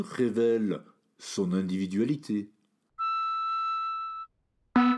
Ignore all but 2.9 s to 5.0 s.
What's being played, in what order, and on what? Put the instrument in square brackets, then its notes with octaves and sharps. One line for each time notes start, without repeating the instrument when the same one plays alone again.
[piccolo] E6
[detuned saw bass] B3 [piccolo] E6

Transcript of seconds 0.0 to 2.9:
révèle son individualité,